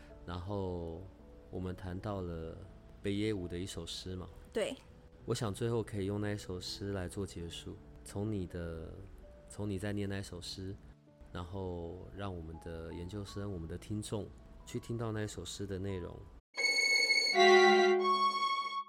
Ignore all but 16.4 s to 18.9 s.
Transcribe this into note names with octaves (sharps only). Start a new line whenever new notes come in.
C#7
G#3 F#4 F5 G5 B6
C#6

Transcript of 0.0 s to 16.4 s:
然后我们谈到了北野武的一首诗嘛？对。我想最后可以用那一首诗来做结束。从你的，从你在念那首诗，然后让我们的研究生、我们的听众去听到那一首诗的内容，